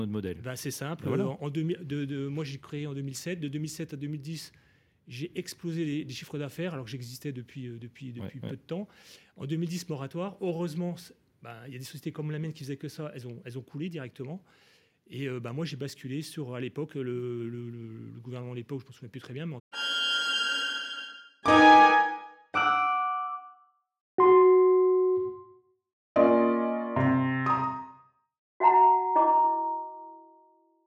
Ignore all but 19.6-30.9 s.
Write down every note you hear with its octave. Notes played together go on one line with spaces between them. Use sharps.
F6 G6 G#6
D#4 A#4 B4 G5 G#5 D6
F#5 D6 E6 F#6
F#4 C6
A#3 C#4 F4 D5 D#5
C3
A#5 D#6
F#4 E5 F#5 A5 A#5
E4 D#5 A#5 D6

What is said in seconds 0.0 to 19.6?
autre modèle. Ben, c'est simple. Ben voilà. En 2000 de, de- moi, j'ai créé en 2007. De 2007 à 2010, j'ai explosé les, les chiffres d'affaires alors que j'existais depuis, euh, depuis, depuis Ouais, peu de temps. En 2010, moratoire. Heureusement, ben, il y a des sociétés comme la mienne qui faisaient que ça. Elles ont, elles ont coulé directement. Et euh, ben, moi, j'ai basculé sur, à l'époque, le, le- le- le gouvernement de l'époque, je ne me souviens plus très bien, mais en